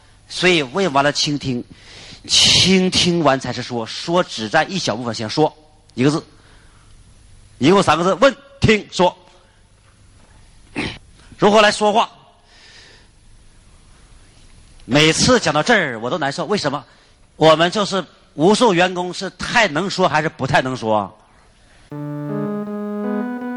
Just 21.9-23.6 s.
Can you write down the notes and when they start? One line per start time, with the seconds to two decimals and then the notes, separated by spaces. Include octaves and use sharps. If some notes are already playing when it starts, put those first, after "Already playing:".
21.91 D3
22.29 G#3
22.67 G#3
23.04 B3
23.41 B3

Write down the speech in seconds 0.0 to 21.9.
所以问完了倾听，倾听完才是说，说只占一小部分，先说一个字，一共三个字：问、听、说。如何来说话？每次讲到这儿，我都难受。为什么？我们就是无数员工是太能说还是不太能说？